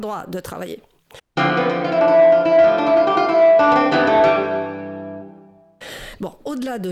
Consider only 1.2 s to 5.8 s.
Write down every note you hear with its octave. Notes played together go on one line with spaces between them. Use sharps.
E2 D3 F3 C4
B3
C4
F4
E4
D4
E4
F4
E4
F4
A2 G3
D4
E4
F4
G4
F4
E4
D4
B3
C4
G2 E3 G3 B3
A3
G3